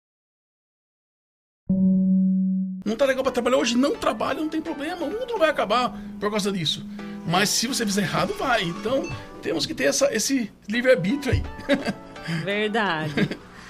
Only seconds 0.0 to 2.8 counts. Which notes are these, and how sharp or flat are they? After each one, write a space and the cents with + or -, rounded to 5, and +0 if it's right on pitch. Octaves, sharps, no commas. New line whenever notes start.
F#3 +35